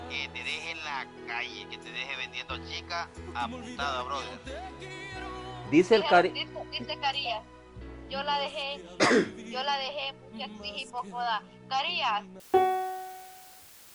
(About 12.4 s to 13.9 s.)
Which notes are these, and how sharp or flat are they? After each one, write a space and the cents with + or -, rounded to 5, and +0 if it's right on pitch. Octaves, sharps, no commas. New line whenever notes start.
F#4 +15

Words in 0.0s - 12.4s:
que te deje en la calle, que te deje vendiendo chica apuntada, brother. Dice el cari... Dice, dice Carías, yo la dejé, yo la dejé porque exigí poco da. Carías,